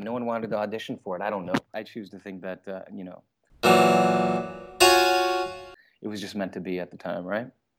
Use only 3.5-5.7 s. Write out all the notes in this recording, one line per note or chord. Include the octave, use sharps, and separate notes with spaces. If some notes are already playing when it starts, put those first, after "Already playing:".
A#2 E3 F#3
F4 F#4 C#5 F5 G#5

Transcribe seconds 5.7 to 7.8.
it was just meant to be at the time, right?